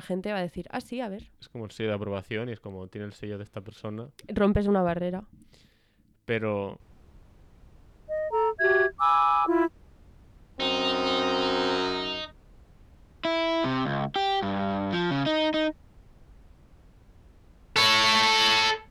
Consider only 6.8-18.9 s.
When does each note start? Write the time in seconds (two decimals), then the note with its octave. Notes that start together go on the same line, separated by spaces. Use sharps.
8.09 D#5
8.31 A4 A#5
8.59 F#4 G4 E5 G#6
8.99 G#5 B5 D6 E6
9.46 E4 F4
10.60 F#2 C4 D#4
13.25 E4
13.64 C3
13.85 C#2
14.16 G4
14.43 G2
14.92 F3
15.11 C#3
15.26 D#4
15.54 D#4
17.76 A4 C#5